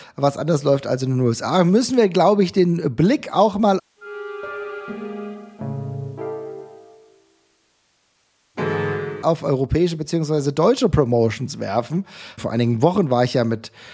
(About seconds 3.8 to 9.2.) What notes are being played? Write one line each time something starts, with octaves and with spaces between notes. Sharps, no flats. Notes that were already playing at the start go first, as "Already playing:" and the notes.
G4 G#4 F6
D5
G#3 A#3
A2 C#3 G#3 A3
E4 G4 A4 D#5 F5
G#2 D3 E3 F#3 G#3 A3